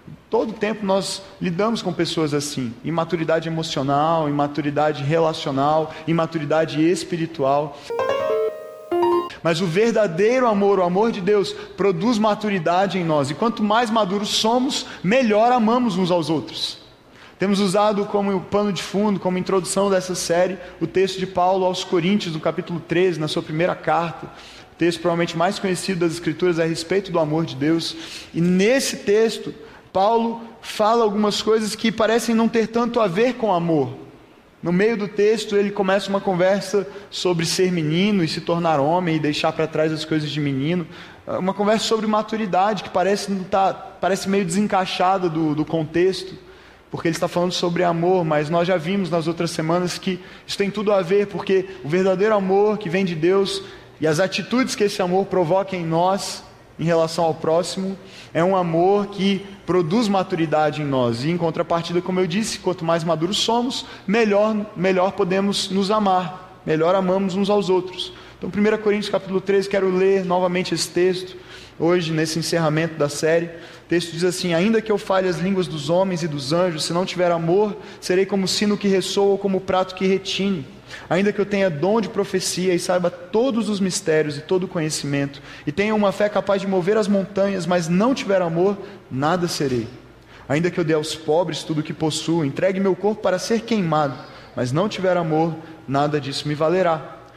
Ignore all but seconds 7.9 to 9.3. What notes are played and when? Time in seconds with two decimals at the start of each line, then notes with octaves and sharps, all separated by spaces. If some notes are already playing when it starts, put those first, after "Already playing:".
Already playing: A#4
7.99 C5
8.09 C#5
8.19 D#5
8.30 A4
8.91 F4 F5
9.02 A#5
9.12 C6